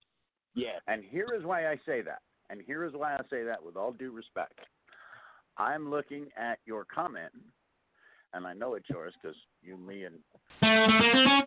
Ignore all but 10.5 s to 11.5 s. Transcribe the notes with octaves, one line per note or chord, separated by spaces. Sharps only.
A3
A3
A#3
C4
C#4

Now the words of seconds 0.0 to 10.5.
Yes. And here is why I say that. And here is why I say that with all due respect. I'm looking at your comment, and I know it's yours because you, me, and